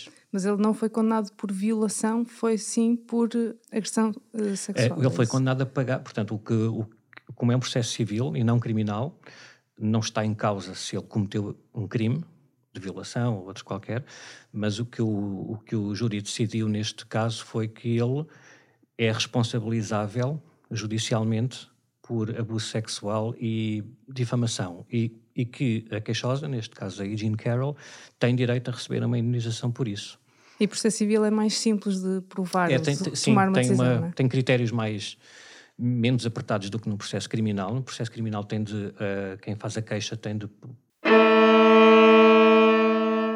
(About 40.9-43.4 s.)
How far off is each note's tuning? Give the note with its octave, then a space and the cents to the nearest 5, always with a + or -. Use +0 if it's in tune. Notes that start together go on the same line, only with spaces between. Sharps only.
A3 +15 E4 -30